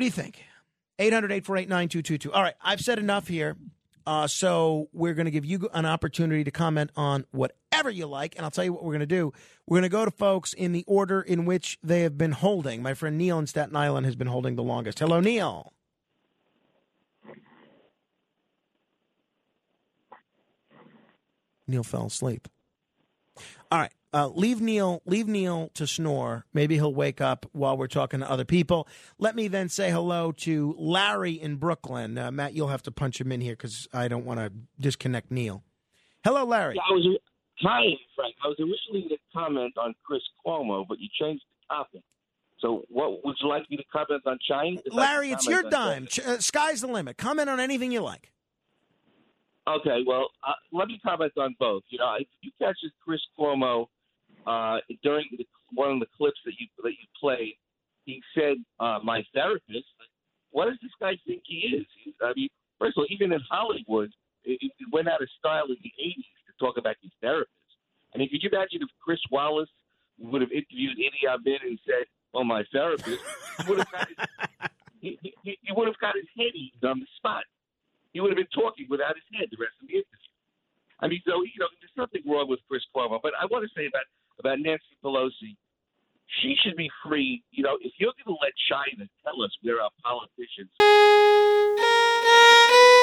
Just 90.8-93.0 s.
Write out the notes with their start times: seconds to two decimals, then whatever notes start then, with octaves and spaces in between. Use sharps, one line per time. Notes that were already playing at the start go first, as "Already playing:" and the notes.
Already playing: G#4
91.79 A#4
92.25 A#4
92.71 B4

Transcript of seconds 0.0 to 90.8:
you think? 800 848 9222. All right, I've said enough here. Uh, so we're going to give you an opportunity to comment on whatever you like. And I'll tell you what we're going to do. We're going to go to folks in the order in which they have been holding. My friend Neil in Staten Island has been holding the longest. Hello, Neil. Neil fell asleep. All right. Uh, leave Neil. Leave Neil to snore. Maybe he'll wake up while we're talking to other people. Let me then say hello to Larry in Brooklyn. Uh, Matt, you'll have to punch him in here because I don't want to disconnect Neil. Hello, Larry. Yeah, I was. Hi, Frank. I was originally going to comment on Chris Cuomo, but you changed the topic. So, what would you like me to comment on China? Larry, it's your dime. Ch- uh, sky's the limit. Comment on anything you like. Okay, well, uh, let me comment on both. You know, if you catch Chris Cuomo uh, during the, one of the clips that you that you played, he said, uh, "My therapist." What does this guy think he is? He, I mean, first of all, even in Hollywood, it, it went out of style in the '80s to talk about his therapist. I mean, could you imagine if Chris Wallace would have interviewed Idi Amin and said, "Oh, my therapist," he would have got his, he, he, he would have got his head eaten on the spot. He would have been talking without his head the rest of the interview. I mean, so you know, there's nothing wrong with Chris Cuomo, but I want to say about about Nancy Pelosi, she should be free. You know, if you're going to let China tell us where our politicians